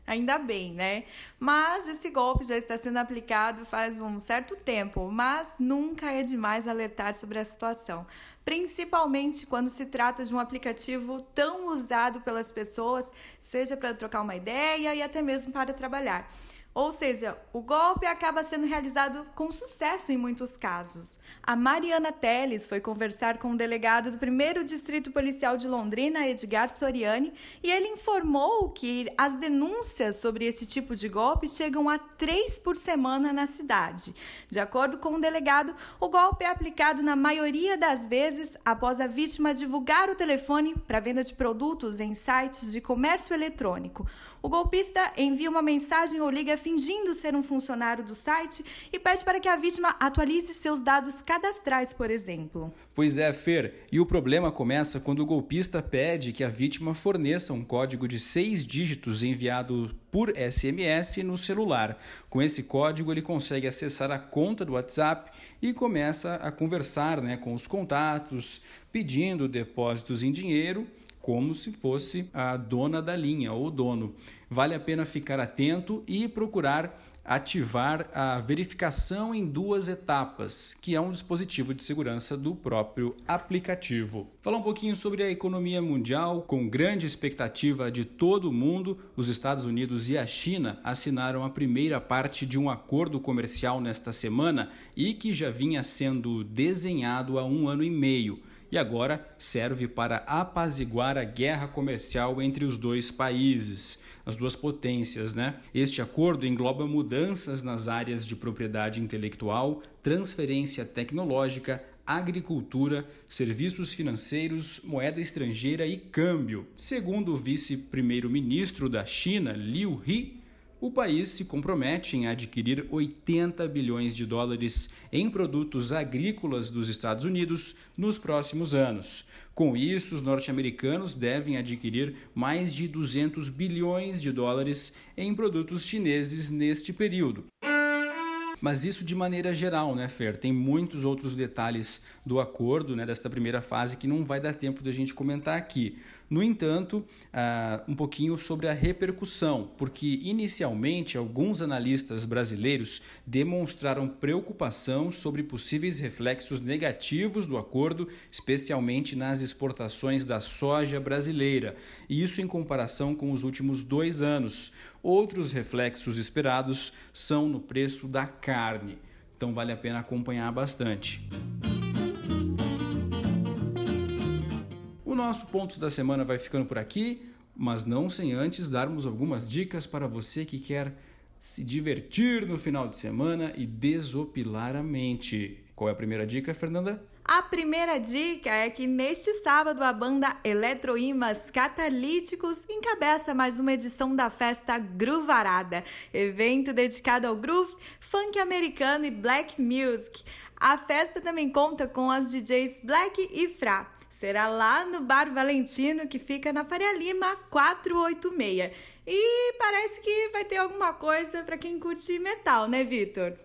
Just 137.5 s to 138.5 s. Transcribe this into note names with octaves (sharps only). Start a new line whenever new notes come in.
D4
E4